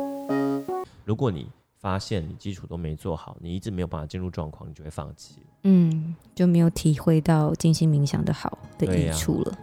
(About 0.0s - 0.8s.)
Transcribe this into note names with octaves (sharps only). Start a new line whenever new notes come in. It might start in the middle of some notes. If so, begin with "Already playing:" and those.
Already playing: C#4
C#3 D#5
F#4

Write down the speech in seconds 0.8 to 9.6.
如果你发现你基础都没做好，你一直没有办法进入状况，你就会放弃。嗯，就没有体会到静心冥想的好的益处了。